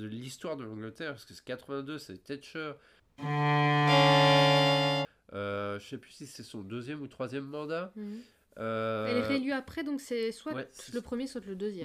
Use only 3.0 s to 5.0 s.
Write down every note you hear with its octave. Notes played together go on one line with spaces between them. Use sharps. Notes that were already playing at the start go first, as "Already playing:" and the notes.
D3 D4
C#4 F5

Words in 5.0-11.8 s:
euh, je sais plus si c'est son deuxième ou troisième mandat. Mhm. Euh, Elle est réélue après, donc c'est soit ouais, le premier, soit le deuxième.